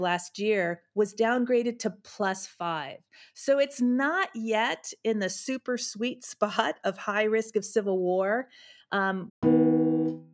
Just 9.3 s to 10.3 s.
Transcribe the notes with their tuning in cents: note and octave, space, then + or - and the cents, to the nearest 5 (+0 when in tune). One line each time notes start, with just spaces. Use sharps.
D#3 +45 B3 +0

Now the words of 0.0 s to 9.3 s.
last year was downgraded to plus five. So it's not yet in the super sweet spot of high risk of civil war um,